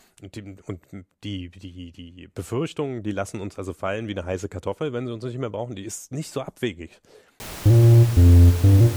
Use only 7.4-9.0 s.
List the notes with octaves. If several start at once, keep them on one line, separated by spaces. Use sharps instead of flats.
G#2
A#2
F2
G2
A#2